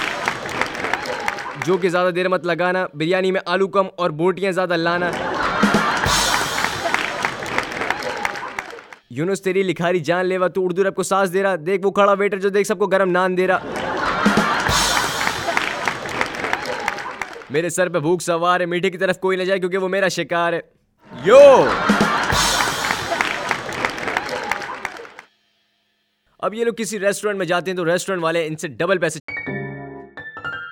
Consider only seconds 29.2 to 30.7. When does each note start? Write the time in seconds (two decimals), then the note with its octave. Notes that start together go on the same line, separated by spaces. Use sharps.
29.28 C#7
29.37 A#6
29.46 C#2 C#3 G3 A6
30.17 A6
30.37 E6
30.45 F6
30.53 G6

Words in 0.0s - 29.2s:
جو کہ زیادہ دیر مت لگانا، بریانی میں آلو کم اور بوٹیاں زیادہ لانا۔ یونس، تیری لکھاری جان لیوا، تو اردو رب کو سانس دے رہا دیکھ وہ کھڑا ویٹر جو دیکھ سب کو گرم نان دے رہا میرے سر پہ بھوک سوار ہے، میٹھے کی طرف کوئی نہ جائے کیونکہ وہ میرا شکار ہے۔ یو! اب یہ لوگ کسی ریسٹورینٹ میں جاتے ہیں تو ریسٹورینٹ والے ان سے ڈبل پیسے